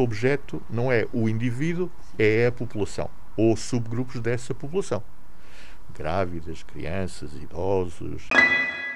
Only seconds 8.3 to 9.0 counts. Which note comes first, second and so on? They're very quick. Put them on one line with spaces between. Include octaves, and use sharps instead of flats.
D#7 G#6 B6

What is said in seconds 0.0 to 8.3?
objeto não é o indivíduo, é a população ou subgrupos dessa população. grávidas, crianças, idosos,